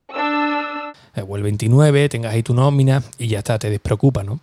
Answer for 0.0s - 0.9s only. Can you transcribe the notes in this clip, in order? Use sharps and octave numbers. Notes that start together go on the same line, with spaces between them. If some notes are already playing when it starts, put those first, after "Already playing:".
D4 E6